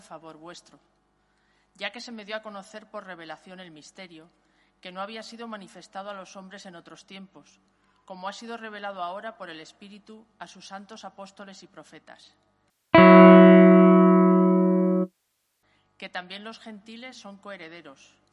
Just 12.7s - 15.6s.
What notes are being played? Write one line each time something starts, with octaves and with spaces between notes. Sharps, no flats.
F#3 E4